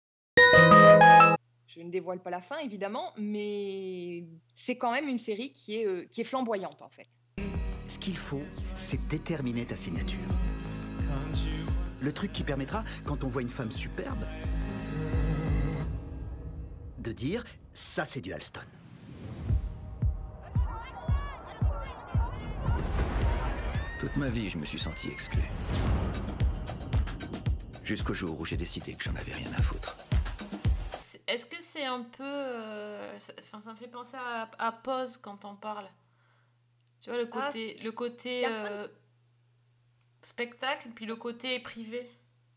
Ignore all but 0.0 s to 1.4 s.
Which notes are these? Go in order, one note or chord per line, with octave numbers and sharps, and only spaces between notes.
B4 A#6
E3 C5 D#5
G#3 D#5
G#5
E6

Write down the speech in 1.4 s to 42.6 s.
Je ne dévoile pas la fin évidemment, mais c'est quand même une série qui est, euh, qui est flamboyante en fait. Ce qu'il faut, c'est déterminer ta signature. Le truc qui permettra, quand on voit une femme superbe, de dire ça c'est du Alston. Toute ma vie, je me suis senti exclu. Jusqu'au jour où j'ai décidé que j'en avais rien à foutre. C'est- un peu. euh, ça, me fait penser à, à Pause quand on parle. Tu vois, le Ah, côté, le côté euh, spectacle, puis le côté privé.